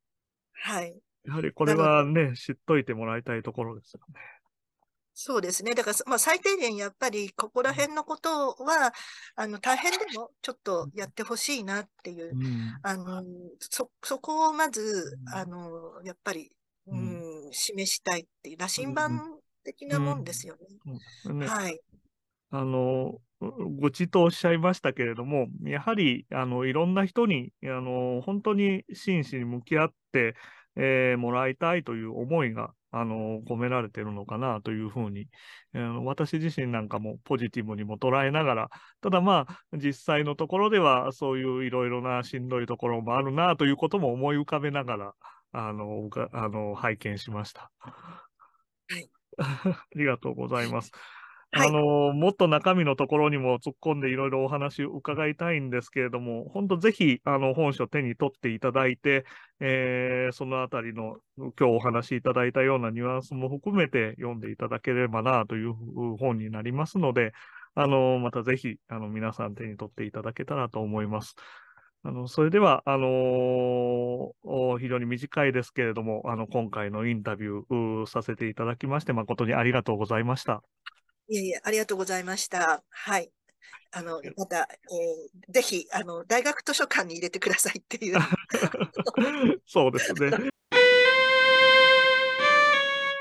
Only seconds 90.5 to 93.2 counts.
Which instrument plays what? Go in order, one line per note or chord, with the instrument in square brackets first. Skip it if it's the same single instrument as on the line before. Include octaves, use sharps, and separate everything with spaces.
[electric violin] B4
C5
D5
C#5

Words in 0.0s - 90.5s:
はい。やはりこれはね、知っといてもらいたいところですよね。そうですね。だから、まあ、最低限やっぱり、ここら辺のことは、あの、大変でもちょっとやってほしいなっていう、うん、あの、そ、そこをまず、あの、やっぱり、うん、示したいっていう、羅針盤的なもん。ですよね。うん。ねはい。あの、愚痴とおっしゃいましたけれども、やはり、あの、いろん。な人に、あの、本当に真摯に向き合って、えー、もらいたいという思いが、あの、込められてるのかなというふうに、えー、私自身なん。かもポジティブにも捉えながら、ただまあ、実際のところではそういういろいろなしん。どいところもあるなということも思い浮かべながら、あの、あの、拝見しました。はい。ありがとうございます。あの、もっと中身のところにも突っ込んでいろいろお話を伺いたいんですけれども、本当ぜひ、あの、本書手に取っていただいて、えー、そのあたりの今日お話しいただいたようなニュアンスも含めて読んでいただければなという本になりますので、あの、またぜひ、あの、皆さん手に取っていただけたらと思います。あの、それでは、あのー、非常に短いですけれども、あの、今回のインタビューさせていただきまして、誠にありがとうございました。いえいえ、ありがとうございました。はい。あの、また、えー、ぜひ、あの、大学図書館に入れてくださいっていう。そうですね。